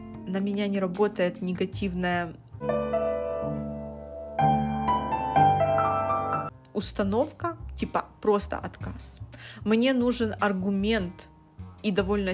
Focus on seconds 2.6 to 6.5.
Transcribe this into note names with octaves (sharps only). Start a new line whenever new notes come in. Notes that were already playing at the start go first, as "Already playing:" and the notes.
Already playing: D2 D3 B4
D5
E5
D2 D3
D2 D3 G5
B5
A5
G2 D3 G5
E5
E6
D6
D6
D3 E6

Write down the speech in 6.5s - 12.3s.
установка, типа просто отказ. Мне нужен аргумент, и довольно